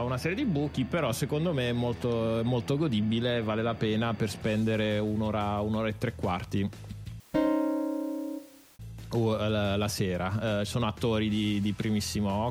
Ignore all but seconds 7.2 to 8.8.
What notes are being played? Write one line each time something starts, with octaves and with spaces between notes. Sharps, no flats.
C#4 D#4 C5